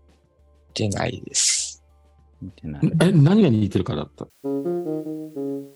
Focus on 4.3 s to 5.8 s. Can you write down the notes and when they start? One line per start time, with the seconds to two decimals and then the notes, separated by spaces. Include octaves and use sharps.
4.45 C#3
4.65 F3
4.86 D#3
5.05 D#3
5.36 C#3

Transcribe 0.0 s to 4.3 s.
出ないです。似てない。え、何が似てるかだった？